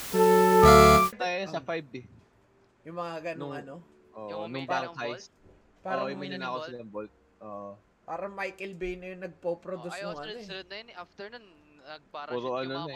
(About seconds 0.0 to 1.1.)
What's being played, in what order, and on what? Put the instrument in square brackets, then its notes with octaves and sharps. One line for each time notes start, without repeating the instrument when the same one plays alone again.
[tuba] F#3 [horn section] A4
[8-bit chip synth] D2 E5 F5 [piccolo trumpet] D6